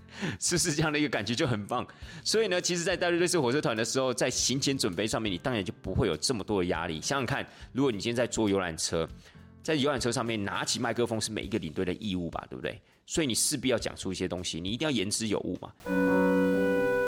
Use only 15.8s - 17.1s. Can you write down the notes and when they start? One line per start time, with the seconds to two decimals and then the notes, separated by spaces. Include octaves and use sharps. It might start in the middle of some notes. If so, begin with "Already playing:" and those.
15.86 F#2 B4
16.07 F#3
16.30 F#2
16.53 G3
16.75 C3